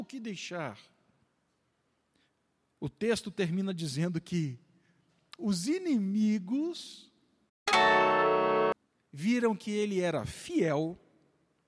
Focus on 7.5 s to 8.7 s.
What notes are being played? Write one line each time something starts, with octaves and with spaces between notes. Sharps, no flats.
G#4
D#3 F#3 A3 F#4 A4